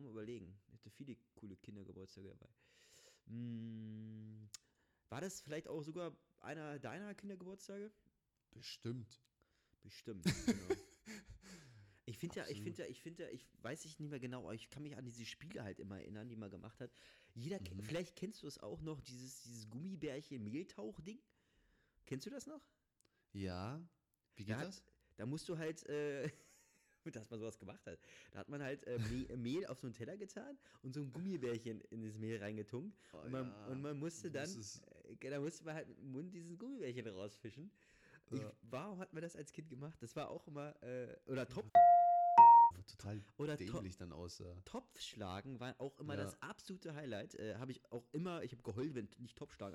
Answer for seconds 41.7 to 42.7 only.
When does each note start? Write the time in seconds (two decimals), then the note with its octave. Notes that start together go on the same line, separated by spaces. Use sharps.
41.75 F5
42.38 A#5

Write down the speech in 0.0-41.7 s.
man überlegen. Ich hatte viele coole Kindergeburtstage dabei. Hm, war das vielleicht auch sogar einer deiner Kindergeburtstage? Bestimmt. Bestimmt, genau. Ich finde ja, ich finde ja, ich finde ja, ich weiß ich nicht mehr genau, aber ich kann mich an diese Spiele halt immer erinnern, die man gemacht hat. Jeder, ke- vielleicht kennst du es auch noch, dieses, dieses Gummibärchen-Mehltauch-Ding. Kennst du das noch? Ja. Wie geht Da das? Da musst du halt, äh, dass man sowas gemacht hat. Da hat man halt äh, Me Mehl auf so einen Teller getan und so ein Gummibärchen in das Mehl reingetunkt. Oh und, man, ja, und man musste dann, äh, da musste man halt mit dem Mund dieses Gummibärchen rausfischen. Ich, Ja. warum hat man das als Kind gemacht? Das war auch immer, äh, oder Topf,